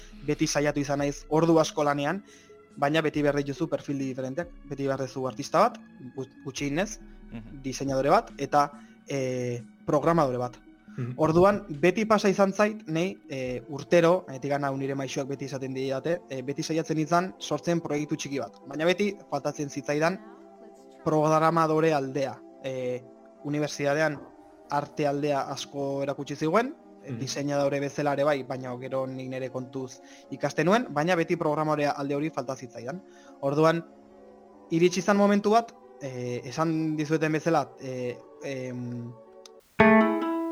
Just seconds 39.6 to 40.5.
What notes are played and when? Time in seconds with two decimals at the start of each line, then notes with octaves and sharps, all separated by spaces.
39.80 A3 G#4
40.01 E4
40.22 E4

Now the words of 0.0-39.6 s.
beti saiatu izan naiz ordu asko lanean, baina beti behar dituzu perfil diferenteak, beti behar duzu artista bat, gutxi inez, Mhm. diseinadore bat, eta e, programadore bat. Mhm. Orduan, beti pasa izan zait, nei, e, urtero, etik gana nire maixoak beti izaten didate, e, beti saiatzen izan sortzen proiektu txiki bat. Baina beti faltatzen zitzaidan programadore aldea. E, Unibertsitatean arte aldea asko erakutsi ziguen, Mhm. diseinadore bezala ere bai, baina gero nik nire kontuz ikasten nuen, baina beti programore alde hori falta zitzaidan. Orduan, iritsi izan momentu bat, eh, esan dizueten bezala, eh, em,